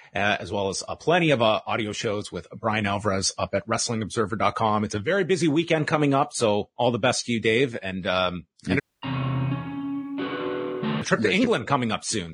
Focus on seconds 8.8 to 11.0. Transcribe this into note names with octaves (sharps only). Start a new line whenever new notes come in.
E2 C3 C#4 A#5
C#4
D4 F#4 G#4 B4
D#3 A3 A#4 C5 G#5 A5